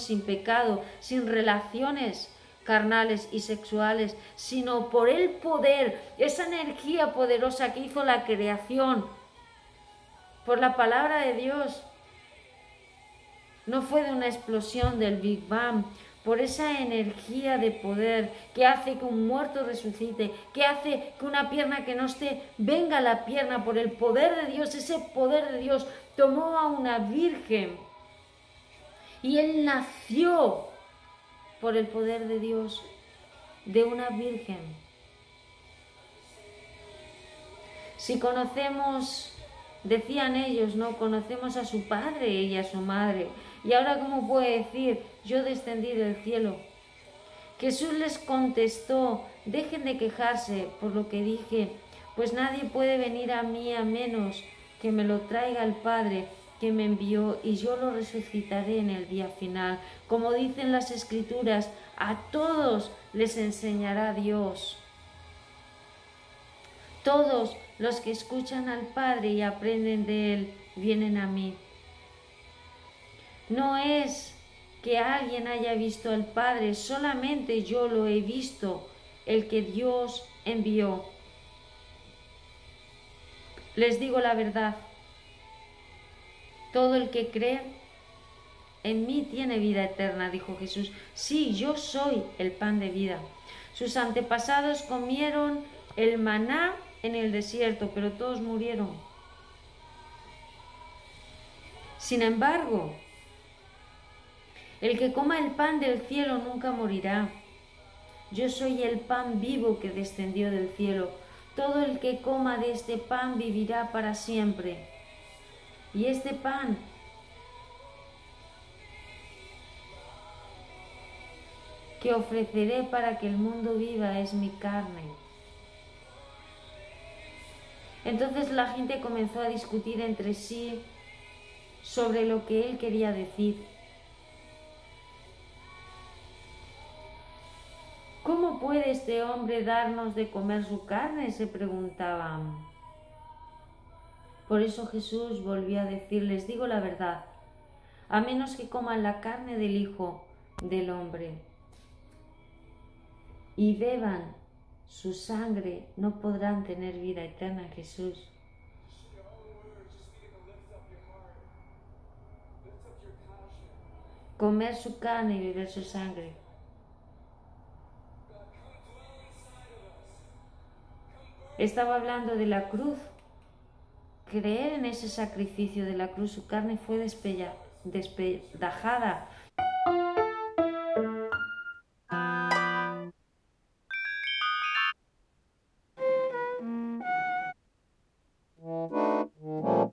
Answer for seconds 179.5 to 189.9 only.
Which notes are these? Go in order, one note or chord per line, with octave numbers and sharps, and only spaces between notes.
F#5
F4
A4
E4
A3
F6
F3 B3 F#6 G6
D5 B5
G6 D7
G#6
C#7 G7
D#6 F#6
D#6 D#7 F7
C#6 E6 G6 A6 F7
C5
B4
A#3
F#5
E3
A3 D4 D#4 F#4 B4
D#3
A#2 F3 G3 A3 A#3 C#4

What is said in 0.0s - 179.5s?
sin pecado, sin relaciones carnales y sexuales, sino por el poder, esa energía poderosa que hizo la creación, por la palabra de Dios. No fue de una explosión del Big Bang, por esa energía de poder que hace que un muerto resucite, que hace que una pierna que no esté venga la pierna por el poder de Dios, ese poder de Dios tomó a una virgen y él nació por el poder de Dios de una virgen. Si conocemos, decían ellos, no conocemos a su padre y a su madre, y ahora cómo puede decir, yo descendí del cielo. Jesús les contestó, dejen de quejarse por lo que dije, pues nadie puede venir a mí a menos que me lo traiga el Padre que me envió y yo lo resucitaré en el día final. Como dicen las escrituras, a todos les enseñará Dios. Todos los que escuchan al Padre y aprenden de Él vienen a mí. No es que alguien haya visto al Padre, solamente yo lo he visto, el que Dios envió. Les digo la verdad, todo el que cree en mí tiene vida eterna, dijo Jesús. Sí, yo soy el pan de vida. Sus antepasados comieron el maná en el desierto, pero todos murieron. Sin embargo, el que coma el pan del cielo nunca morirá. Yo soy el pan vivo que descendió del cielo. Todo el que coma de este pan vivirá para siempre. Y este pan que ofreceré para que el mundo viva es mi carne. Entonces la gente comenzó a discutir entre sí sobre lo que él quería decir. ¿Cómo puede este hombre darnos de comer su carne? se preguntaban. Por eso Jesús volvió a decirles, digo la verdad, a menos que coman la carne del Hijo del Hombre y beban su sangre, no podrán tener vida eterna, Jesús. Comer su carne y beber su sangre. Estaba hablando de la cruz. Creer en ese sacrificio de la cruz, su carne fue despedajada